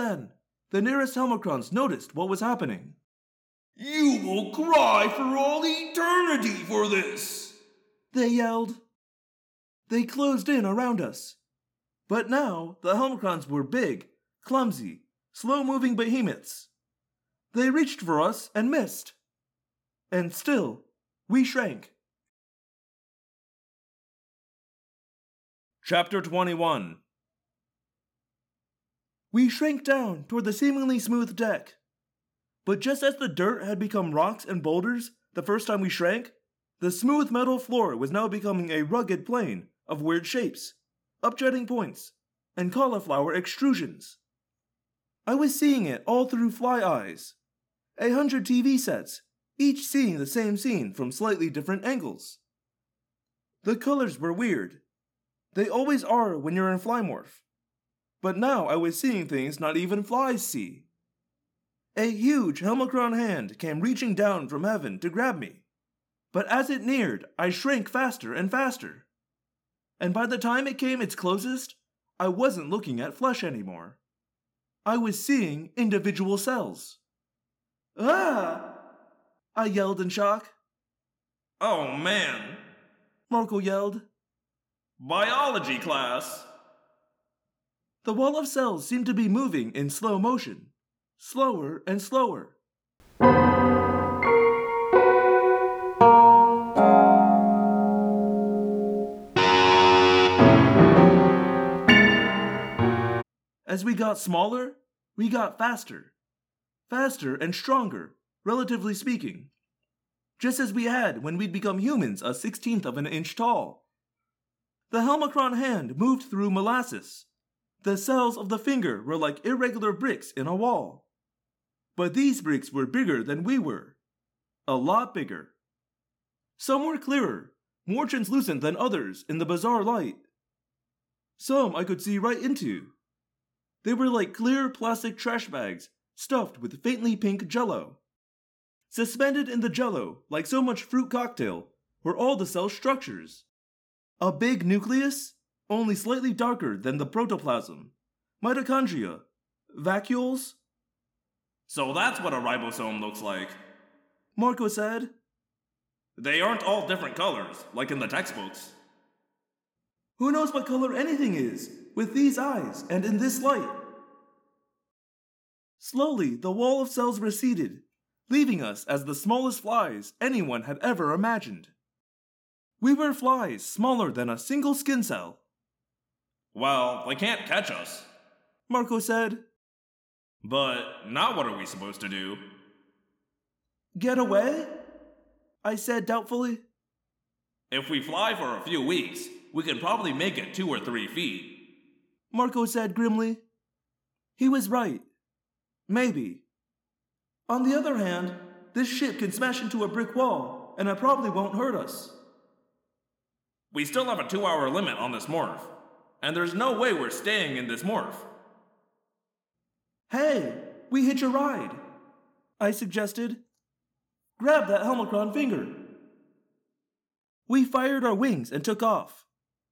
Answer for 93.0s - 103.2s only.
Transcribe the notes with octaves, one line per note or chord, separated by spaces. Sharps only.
F#1 D#2 B3 C5 B5
A#4 C#6 C7
F#4 B4
A#3
C#3 F#3 G#3 F5
F#4 A#4
F2 A2 C3 B3 C#4
D#2 D3 E3 F3 G3
F3 F#3 C4 G4
C2 G#3 A6 C#7 F7
A#2 F#4